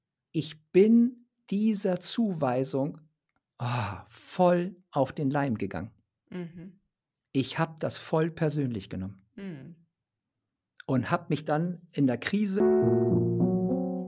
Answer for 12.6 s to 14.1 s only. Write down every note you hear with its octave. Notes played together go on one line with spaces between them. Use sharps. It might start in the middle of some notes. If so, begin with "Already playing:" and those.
Already playing: A3 F#4
A#2
A#1
F#3
C4